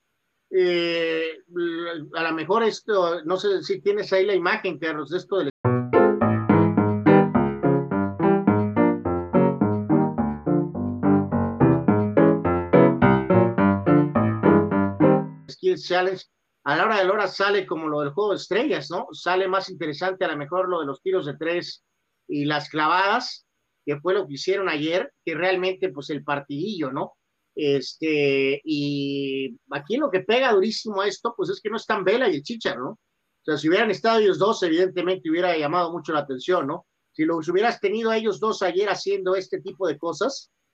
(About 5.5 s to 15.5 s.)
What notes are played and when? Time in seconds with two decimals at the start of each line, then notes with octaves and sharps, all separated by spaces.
5.65 B2
5.93 G#3 C4 F4 A4
6.21 A1
6.49 G#2 E3
6.77 G#2
7.06 D#3 G3 B3
7.35 C#2
7.63 C#3 F3
7.91 G2
8.19 E3 G3
8.47 G#2
8.76 F3 A#3 D4
9.05 F2
9.33 C#3 F#3 A#3
9.61 G#2
9.90 D#3 G3 A#3 D#4
10.18 D2
10.46 D3 F3
10.75 G1
11.03 G2 D3 G3
11.32 F#1
11.60 E2 C3 E3
11.88 G#2
12.17 E3 G#3 C#4
12.45 F2
12.73 C#3 F#3 B3 E4
13.02 C2
13.30 A#2 F#3
13.58 G2
13.86 D3 F3
14.15 A1
14.43 G2 E3 G#3
14.71 G2
15.00 D#3 G3 C4